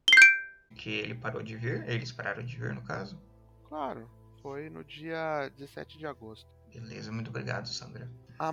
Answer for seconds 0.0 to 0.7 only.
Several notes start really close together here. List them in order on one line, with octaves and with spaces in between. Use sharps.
G7 C7 G6 D7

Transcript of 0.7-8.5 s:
que ele parou de vir? Eles pararam de vir, no caso? Claro, foi no dia 17 de agosto. Beleza, muito obrigado, Sandra. Ah,